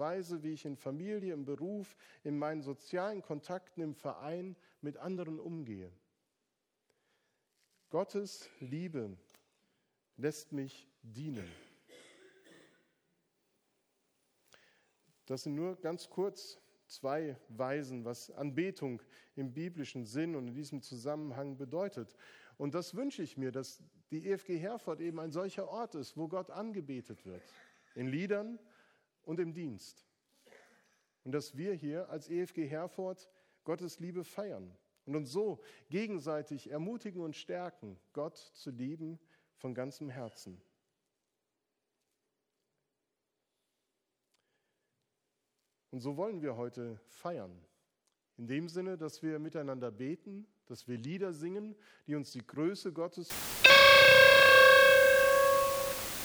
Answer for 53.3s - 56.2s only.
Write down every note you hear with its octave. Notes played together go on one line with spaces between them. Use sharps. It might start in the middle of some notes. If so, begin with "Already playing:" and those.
C5 C#5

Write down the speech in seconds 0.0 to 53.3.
Weise, wie ich in Familie, im Beruf, in meinen sozialen Kontakten, im Verein mit anderen umgehe. Gottes Liebe lässt mich dienen. Das sind nur ganz kurz zwei Weisen, was Anbetung im biblischen Sinn und in diesem Zusammenhang bedeutet. Und das wünsche ich mir, dass die EFG Herford eben ein solcher Ort ist, wo Gott angebetet wird, in Liedern und im Dienst. Und dass wir hier als EFG Herford Gottes Liebe feiern und uns so gegenseitig ermutigen und stärken, Gott zu lieben von ganzem Herzen. Und so wollen wir heute feiern. In dem Sinne, dass wir miteinander beten, dass wir Lieder singen, die uns die Größe Gottes